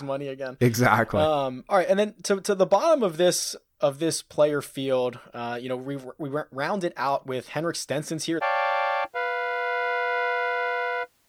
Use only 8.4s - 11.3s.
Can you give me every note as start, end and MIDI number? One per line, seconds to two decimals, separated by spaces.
8.41 9.04 73
8.41 9.04 74
8.41 9.04 77
8.41 9.04 79
8.41 9.04 81
9.15 11.03 71
9.15 11.03 77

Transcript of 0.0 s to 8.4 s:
money again. Exactly. Um, all right. And then to, to the bottom of this, of this player field. Uh, you know, we we it out with Henrik Stenson's here.